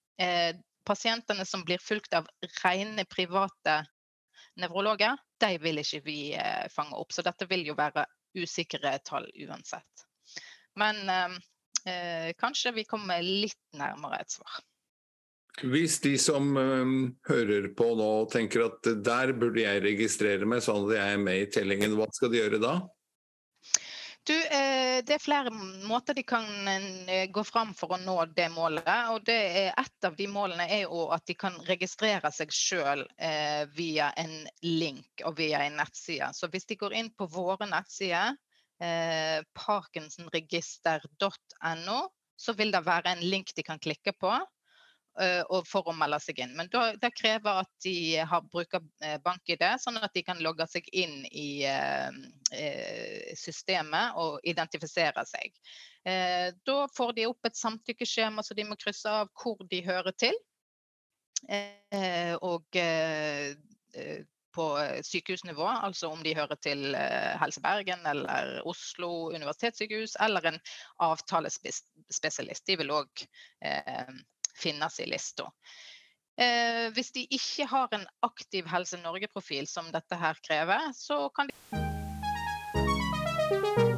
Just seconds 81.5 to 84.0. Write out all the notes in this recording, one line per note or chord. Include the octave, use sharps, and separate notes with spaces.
D#2 D#3 G#3 G5
G#5
A#5
G#5
C#2 C#3 E3 G#3 A#5
C#6
B5
D#5
E5
D#5
G4
G#4
B2 G3 A#4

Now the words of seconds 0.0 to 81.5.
eh, pasientene som blir fulgt av rene private nevrologer, de vil ikke vi eh, fange opp. Så dette vil jo være usikre tall uansett. Men eh, eh, kanskje vi kommer litt nærmere et svar. Hvis de som um, hører på nå tenker at der burde jeg registrere meg sånn at jeg er med i tellingen, hva skal de gjøre da? Du, det er flere måter de kan eh, gå fram for å nå det målet. og det er Et av de målene er jo at de kan registrere seg sjøl eh, via en link og via en nettside. Så hvis de går inn på våre nettsider, eh, parkinsonregister.no, så vil det være en link de kan klikke på. Eh, for å melde seg inn. Men det krever at de har, bruker eh, bank-ID, sånn at de kan logge seg inn i eh, systemet og identifisere seg. Da får de opp et samtykkeskjema så de må krysse av hvor de hører til. Og på sykehusnivå, altså om de hører til Helse Bergen eller Oslo universitetssykehus eller en avtalespesialist. De vil òg finnes i lista. Eh, hvis de ikke har en aktiv Helse Norge-profil, som dette her krever, så kan